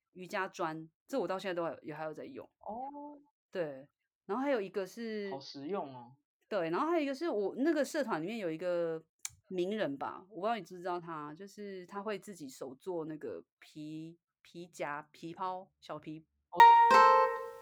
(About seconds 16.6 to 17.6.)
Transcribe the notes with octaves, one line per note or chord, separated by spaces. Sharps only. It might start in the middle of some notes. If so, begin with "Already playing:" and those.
Already playing: A#4 A#5
A4 C5